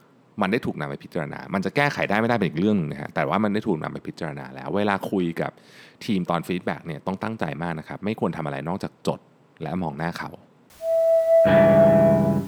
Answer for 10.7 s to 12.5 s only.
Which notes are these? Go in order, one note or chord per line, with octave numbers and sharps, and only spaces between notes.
E5
C#2 G2 E3